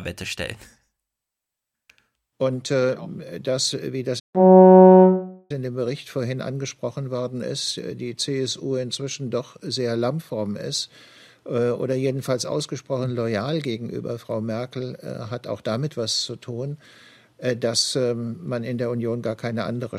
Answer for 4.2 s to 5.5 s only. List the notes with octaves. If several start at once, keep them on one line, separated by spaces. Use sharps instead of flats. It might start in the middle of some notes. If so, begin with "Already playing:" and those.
F#3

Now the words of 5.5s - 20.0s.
in dem Bericht vorhin angesprochen worden ist, die CSU inzwischen doch sehr lammform ist, äh, oder jedenfalls ausgesprochen loyal gegenüber Frau Merkel, äh, hat auch damit was zu tun, äh, dass ähm, man in der Union gar keine andere